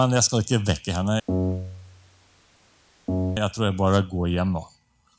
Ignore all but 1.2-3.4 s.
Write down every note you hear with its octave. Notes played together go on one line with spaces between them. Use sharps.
F#2
F#2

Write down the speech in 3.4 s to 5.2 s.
jeg tror jeg bare går hjem nå.